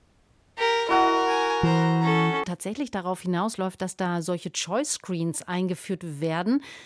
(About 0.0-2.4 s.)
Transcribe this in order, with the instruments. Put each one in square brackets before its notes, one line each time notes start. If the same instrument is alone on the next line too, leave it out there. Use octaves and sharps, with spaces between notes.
[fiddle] G4 [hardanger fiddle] A#4
[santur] E4 F#4 F#5 [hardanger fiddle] A#4 [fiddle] D#5
[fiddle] G#5
[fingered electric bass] E3 [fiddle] C5 A#5
[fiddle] C#4 [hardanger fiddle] A4